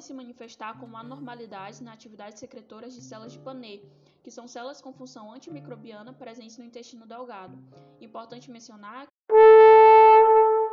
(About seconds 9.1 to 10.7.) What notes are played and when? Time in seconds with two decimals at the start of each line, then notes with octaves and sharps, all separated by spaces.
9.32 A4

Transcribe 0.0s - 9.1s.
se manifestar como anormalidades na atividade secretora de células de Panay, que são células com função antimicrobiana presentes no intestino delgado. Importante mencionar